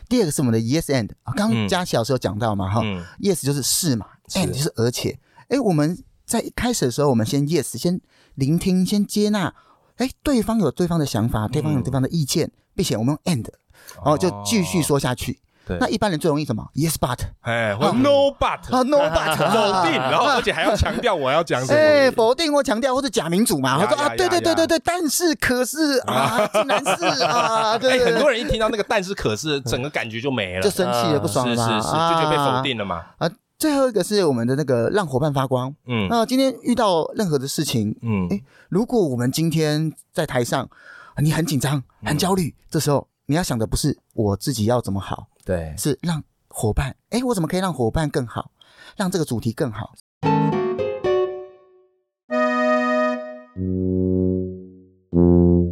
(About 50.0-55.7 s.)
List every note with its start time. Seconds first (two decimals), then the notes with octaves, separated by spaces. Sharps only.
50.23 D#3 G#3 C#4 A4 A5
50.52 A3 A#3 F#4
50.79 G#4 C5
51.04 F#4 D5
52.31 B3 D#5
53.57 F#2
55.14 F2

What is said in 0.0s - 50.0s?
第二个是我们的 yes and 啊，刚刚佳琪老师有讲到嘛，哈，yes 就是是嘛，and 就是而且。哎，我们在一开始的时候，我们先 yes，先 聆听，先接纳。哎，对方有对方的想法，对方有对方的意见，并且我们用 and，然后就继续说下去。那一般人最容易什么？Yes but，哎或，No but，啊 No but， 否定，然后而且还要强调我要讲什么？哎，否定或强调或者假民主嘛？他说啊，对对对对对，但是可是啊， 竟然是啊，对，很多人一听到那个但是可是，整个感觉就没了，就生气了，不爽了，是是是，就觉得被否定了嘛。啊，最后一个是我们的那个让伙伴发光。嗯，那今天遇到任何的事情，嗯，哎，如果我们今天在台上，你很紧张、很焦虑，这时候你要想的不是我自己要怎么好。对，是让伙伴，哎，我怎么可以让伙伴更好，让这个主题更好？